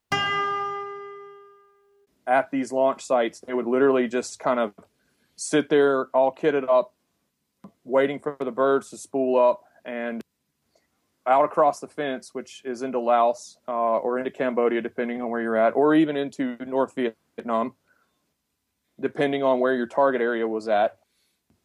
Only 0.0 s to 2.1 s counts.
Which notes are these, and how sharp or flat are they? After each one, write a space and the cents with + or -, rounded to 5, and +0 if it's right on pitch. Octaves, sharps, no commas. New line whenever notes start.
G4 +45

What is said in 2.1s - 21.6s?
at these launch sites, they would literally just kind of sit there all kitted up, waiting for the birds to spool up and out across the fence, which is into Laos uh, or into Cambodia, depending on where you're at, or even into North Vietnam depending on where your target area was at.